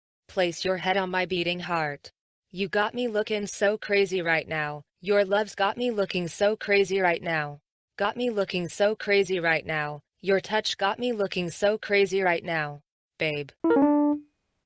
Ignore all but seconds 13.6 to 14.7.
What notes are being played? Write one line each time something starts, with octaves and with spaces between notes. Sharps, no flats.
E4
A#4
C#4
D4